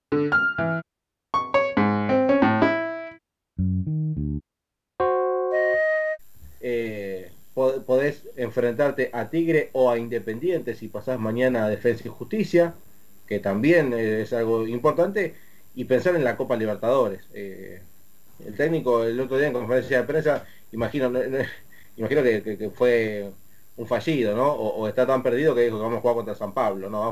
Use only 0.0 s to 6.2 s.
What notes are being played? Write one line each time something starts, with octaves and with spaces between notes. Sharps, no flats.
D3
F6
E3
C#6
C#5
G#2
C4
C#4
A2
E4
F#2
D#3
D2
F#4 C5
D#5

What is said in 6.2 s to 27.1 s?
Eh, podés enfrentarte a Tigre o a Independiente si pasás mañana a Defensa y Justicia, que también es algo importante, y pensar en la Copa Libertadores. Eh, el técnico el otro día en conferencia de prensa, imagino, imagino que fue un fallido, ¿no? O, está tan perdido que dijo que vamos a jugar contra San Pablo, no, vamos